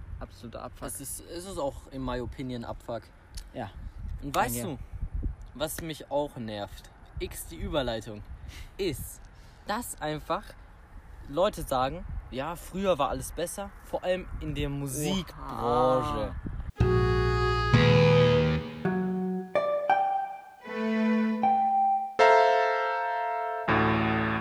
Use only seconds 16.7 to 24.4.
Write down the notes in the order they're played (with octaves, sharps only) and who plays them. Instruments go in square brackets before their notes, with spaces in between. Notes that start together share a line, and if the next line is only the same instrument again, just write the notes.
[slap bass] A#1 G#2 [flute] F#4 [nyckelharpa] G#4
[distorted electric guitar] D#2 [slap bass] A#2 G#3 [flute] B4
[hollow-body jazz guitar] F#3
D5
G5
[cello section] A3 B4
[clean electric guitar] G5
[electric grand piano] A4 C5 E5 F5 A#5 A6
A1 D2 A2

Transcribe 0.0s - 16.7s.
absoluter Abfuck. Das ist, es ist auch in my opinion Abfuck. Ja. Und weißt Danke. du, was mich auch nervt? X die Überleitung. Ist, dass einfach Leute sagen, ja, früher war alles besser, vor allem in der Musikbranche.